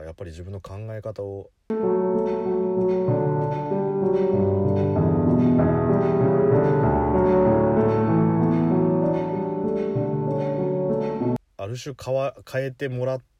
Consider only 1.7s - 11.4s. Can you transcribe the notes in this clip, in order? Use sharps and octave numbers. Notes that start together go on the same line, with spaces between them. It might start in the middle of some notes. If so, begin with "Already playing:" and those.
Already playing: A3
F#3
A3
F#3
F#3
D3
D4
G3
F#3
G2
D3
E2
B2
E2
G3
C#3
D3
D2
F#3
A2
A3
E3
B3
F#3
D4
G3
A3
D3
C#4
F#3
A3
B2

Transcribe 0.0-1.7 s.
やっぱり自分の考え方を